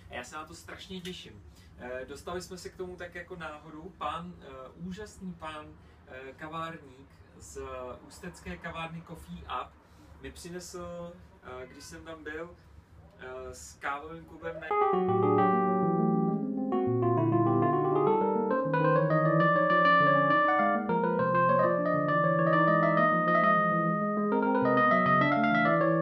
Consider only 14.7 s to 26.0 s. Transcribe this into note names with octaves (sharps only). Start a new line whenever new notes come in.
G#4
G4
F#3 F#4
A2 G4
D4 G#4
F#3 G4
A#3
F#3
E3
A3
C#4
G#3
C4
C4
A#3 F#4
A#2
A#2 F4
D3 E4
G3 F4
B3 G4
D3 F4
F#4
D#4
G4
D#4 G#4
G3 A4
G3 A#4
A#3
C#4 C5
D#3
B4
D#3 C5
E3 C#5
D#4 D#5
E3 D5
F3 D5
D#4 C#5
F3 D5
C#4 D5
D3
C#5
C#4
D#4 D5
D#4 F#5
G#3 F5
A#3
F3 A#4
F3 B4
C3 C5
F3 C5
A#3 C#5
D#5
F3 D5
D4
D#5
D3
E3 D5
E3 C#5
E3 C#5
D#5
D#4 D5
G#3 D#5
D#4 E5
A#3 D#5
F3
F3 D#5
E5
G#3 D#5
E3
E3
G#3
G#3
G#3
C4 A#4
A#4
C4
B4
C3 D#5
B3 D#5
F#3 E5
C#3 D#5
D4 E5
F5
A3
F5
E3 E5
E3 D5
E3 C#5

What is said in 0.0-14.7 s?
A já se na to strašně těším. E, dostali jsme se k tomu tak jako náhodou. Pán, e, úžasný pán e, kavárník z ústecké kavárny Coffee Up mi přinesl, když jsem tam byl, s kávovým klubem na